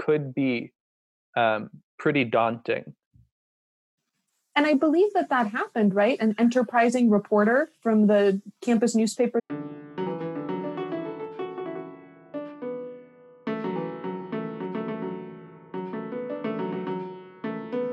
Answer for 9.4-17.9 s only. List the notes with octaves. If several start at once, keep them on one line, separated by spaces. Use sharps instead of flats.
D3
F#3
E3
E3
D3
F#3
D4
F#4
E4
A4
A4
F#4
F#4
E4
F#4
D4
B3
A3
F#3
E3
F#3
A3
F#3
A3
A3
F#3
F#3
A3
B3
D4
A3
F#3
F#3
F#3
A3
B3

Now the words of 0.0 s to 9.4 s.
could be um, pretty daunting. And I believe that that happened, right? An enterprising reporter from the campus newspaper,